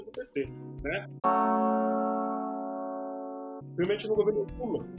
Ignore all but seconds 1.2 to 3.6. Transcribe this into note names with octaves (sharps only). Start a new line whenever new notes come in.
F#3 A3 C#4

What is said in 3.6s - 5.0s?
principalmente no governo Lula.